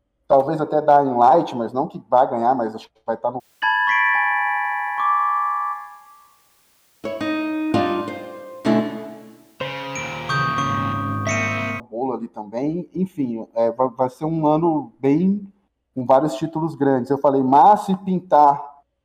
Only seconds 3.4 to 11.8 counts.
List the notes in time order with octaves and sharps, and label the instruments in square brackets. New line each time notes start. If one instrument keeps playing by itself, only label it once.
[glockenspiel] A5 B5 G#6 A6 F#7
C#6 A6 B6 C7 D7
G#5
C#6 D6
[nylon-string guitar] E4 C#5
D#4
G3 D4 D#4 F4 D5 F5
C5
B2 D3 A3 C#4 D4 E4
[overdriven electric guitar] C#3 [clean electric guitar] C5
[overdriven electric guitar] D#2 A#2 [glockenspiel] D7
[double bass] C#3 E3 [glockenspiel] C#6 D#6 G6
[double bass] G#1 [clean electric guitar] C#3 [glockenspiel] C#6
[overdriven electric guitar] C2 C4 [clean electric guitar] A#3 E5 [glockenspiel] B6 C#7 D#7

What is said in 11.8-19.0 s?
bolo ali também. Enfim, é, vai, vai ser um ano bem com vários títulos grandes. Eu falei, mas se pintar